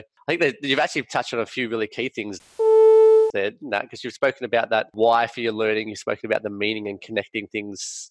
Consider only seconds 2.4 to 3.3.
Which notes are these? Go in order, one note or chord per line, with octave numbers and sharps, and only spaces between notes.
A4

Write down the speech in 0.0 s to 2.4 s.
I think that you've actually touched on a few really key things